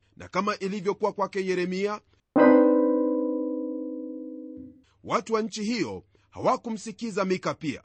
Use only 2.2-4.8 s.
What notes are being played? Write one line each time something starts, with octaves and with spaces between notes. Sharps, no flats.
C4 D4 D#4 B4 C5 B5